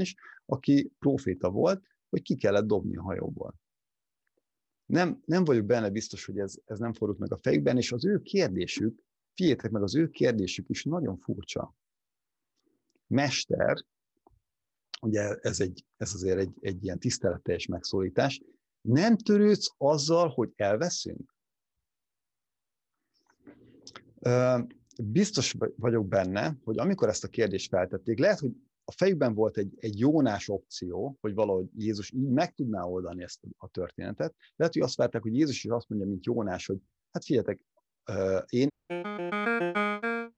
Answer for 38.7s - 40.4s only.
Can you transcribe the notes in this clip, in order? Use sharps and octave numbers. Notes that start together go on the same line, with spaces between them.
F3
G#3
F3
G#3
A#3
F3
G#3
A#3